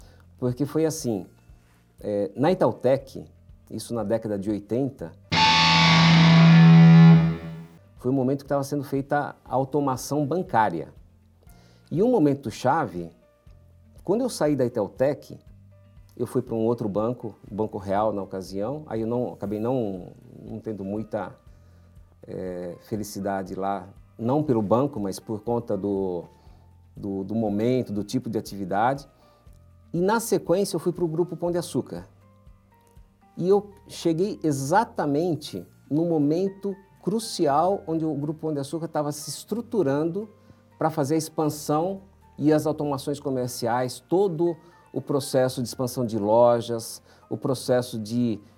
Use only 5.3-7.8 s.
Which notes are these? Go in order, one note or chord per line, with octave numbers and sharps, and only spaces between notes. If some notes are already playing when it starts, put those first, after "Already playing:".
E2 A5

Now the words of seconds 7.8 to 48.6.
foi o momento que estava sendo feita a automação bancária. E um momento chave quando eu saí da Iteltec, eu fui para um outro banco, Banco Real na ocasião, aí eu não, acabei não, não tendo muita é, felicidade lá, não pelo banco, mas por conta do, do, do, momento, do tipo de atividade. E na sequência eu fui para o Grupo Pão de Açúcar. E eu cheguei exatamente no momento crucial onde o Grupo Pão de Açúcar estava se estruturando para fazer a expansão e as automações comerciais, todo o processo de expansão de lojas, o processo de